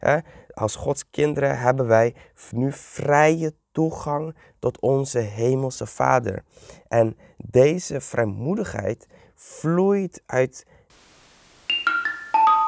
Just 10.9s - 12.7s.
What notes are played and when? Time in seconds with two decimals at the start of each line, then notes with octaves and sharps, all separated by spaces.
11.70 F7
11.87 F6
12.05 A6
12.34 A5
12.47 D#6